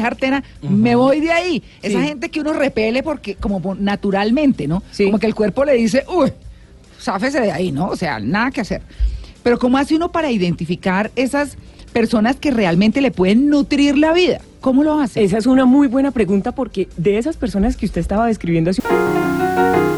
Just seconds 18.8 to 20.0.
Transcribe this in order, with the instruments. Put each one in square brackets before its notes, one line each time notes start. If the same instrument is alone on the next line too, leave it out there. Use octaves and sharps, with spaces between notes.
[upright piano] A#4
F#3 F4 G#4
D#3
F4
F#2
F#2 F#4
F#2 F#4 A#4
D#3 F4 G#4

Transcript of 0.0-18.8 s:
artena, me voy de ahí. Esa gente que uno repele porque como naturalmente, ¿no? Sí. Como que el cuerpo le dice, uy, záfese de ahí, ¿no? O sea, nada que hacer. Pero ¿cómo hace uno para identificar esas personas que realmente le pueden nutrir la vida? ¿Cómo lo hace? Esa es una muy buena pregunta porque de esas personas que usted estaba describiendo hace